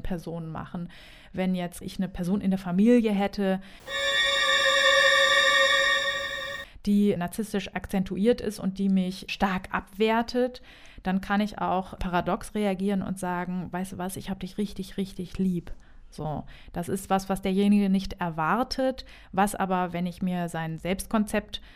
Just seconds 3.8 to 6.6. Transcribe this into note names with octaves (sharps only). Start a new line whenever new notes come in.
C#5 D6 A6 A#6